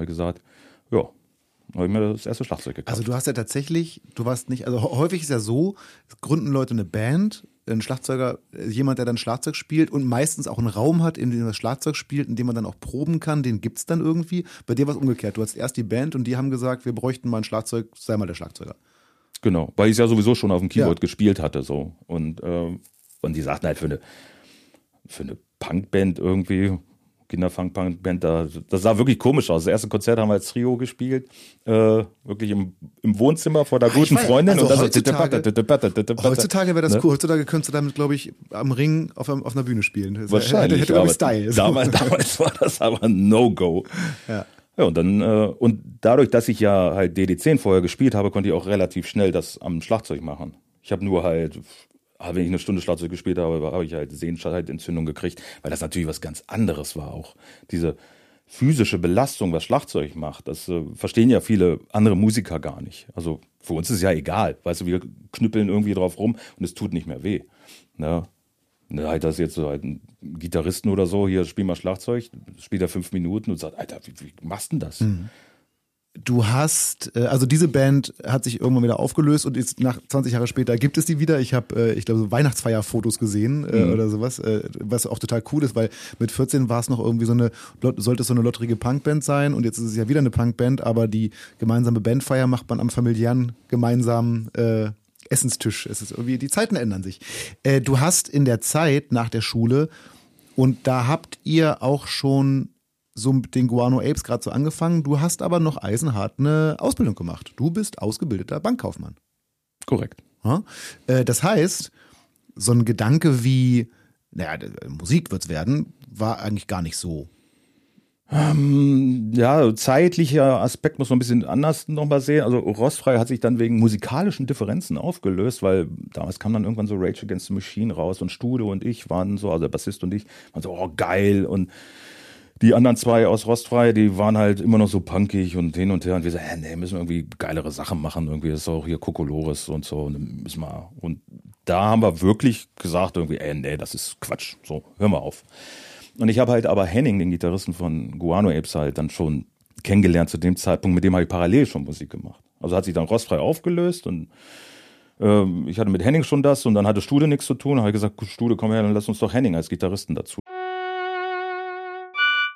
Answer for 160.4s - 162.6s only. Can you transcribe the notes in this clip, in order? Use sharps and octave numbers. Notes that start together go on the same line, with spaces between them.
F#4
D6 F#6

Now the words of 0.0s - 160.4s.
ich gesagt, ja, habe ich mir das erste Schlagzeug gekauft. Also du hast ja tatsächlich, du warst nicht, also häufig ist ja so, gründen Leute eine Band, ein Schlagzeuger, jemand, der dann Schlagzeug spielt und meistens auch einen Raum hat, in dem das Schlagzeug spielt, in dem man dann auch proben kann, den gibt's dann irgendwie. Bei dir war es umgekehrt. Du hast erst die Band und die haben gesagt, wir bräuchten mal ein Schlagzeug, sei mal der Schlagzeuger. Genau, weil ich es ja sowieso schon auf dem Keyboard Ja. gespielt hatte so und äh, und die sagten halt für eine für eine Punkband irgendwie Kinderfunk-Punkband, da, das sah wirklich komisch aus. Das erste Konzert haben wir als Trio gespielt, äh, wirklich im, im Wohnzimmer vor der Ah, guten weiß, Freundin. also und heutzutage- so Heutzutage wäre das Ne? cool. Heutzutage könntest du damit, glaube ich, am Ring auf, auf einer Bühne spielen. Das Wahrscheinlich. Hätte, hätte Style. Damals, damals war das aber ein No-Go. Ja. Ja, und dann, äh, und dadurch, dass ich ja halt DD10 vorher gespielt habe, konnte ich auch relativ schnell das am Schlagzeug machen. Ich habe nur halt, wenn ich eine Stunde Schlagzeug gespielt habe, habe ich halt Sehenscheidentzündung gekriegt, weil das natürlich was ganz anderes war auch. Diese physische Belastung, was Schlagzeug macht, das äh, verstehen ja viele andere Musiker gar nicht. Also für uns ist ja egal, weißt du, wir knüppeln irgendwie drauf rum und es tut nicht mehr weh. Ne? Ne, halt das jetzt so halt ein Gitarristen oder so, hier spiel mal Schlagzeug, spielt er fünf Minuten und sagt, Alter, wie, wie machst du denn das? Du hast, äh, also diese Band hat sich irgendwann wieder aufgelöst und jetzt nach 20 Jahre später gibt es die wieder. Ich habe, äh, ich glaube, so Weihnachtsfeierfotos gesehen äh, Mhm. oder sowas, was auch total cool ist, weil mit 14 war es noch irgendwie so eine, sollte es so eine lotterige Punkband sein und jetzt ist es ja wieder eine Punkband, aber die gemeinsame Bandfeier macht man am familiären gemeinsamen äh, Essenstisch. Es ist irgendwie, die Zeiten ändern sich. Äh, du hast in der Zeit nach der Schule und da habt ihr auch schon so mit den Guano Apes gerade so angefangen. Du hast aber noch eisenhart eine Ausbildung gemacht. Du bist ausgebildeter Bankkaufmann. Korrekt. Ja? Äh, Das heißt, so ein Gedanke wie, naja, Musik wird's werden, war eigentlich gar nicht so. Ja, zeitlicher Aspekt muss man ein bisschen anders nochmal sehen. Also Rostfrei hat sich dann wegen musikalischen Differenzen aufgelöst, weil damals kam dann irgendwann so Rage Against the Machine raus und Stude und ich waren so, also der Bassist und ich, waren so, oh geil und die anderen zwei aus Rostfrei, die waren halt immer noch so punkig und hin und her. Und wir so, hä, nee, müssen irgendwie geilere Sachen machen, irgendwie. Ist auch hier Kokolores und so. Und müssen wir und da haben wir wirklich gesagt irgendwie, ey, nee, das ist Quatsch, so, hör mal auf. Und ich habe halt aber Henning, den Gitarristen von Guano Apes, halt dann schon kennengelernt zu dem Zeitpunkt, mit dem habe ich parallel schon Musik gemacht. Also hat sich dann rostfrei aufgelöst und ähm, ich hatte mit Henning schon das und dann hatte Stude nichts zu tun. Da habe ich gesagt, Stude, komm her, dann lass uns doch Henning als Gitarristen dazu